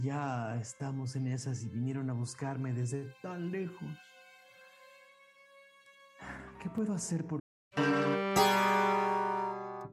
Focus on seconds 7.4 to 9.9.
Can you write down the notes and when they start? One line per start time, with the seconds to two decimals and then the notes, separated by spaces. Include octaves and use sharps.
7.77 C#3 G3 A#4
8.36 B2 G4 G#4 A#5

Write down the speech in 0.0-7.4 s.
ya estamos en esas y vinieron a buscarme desde tan lejos. ¿Qué puedo hacer por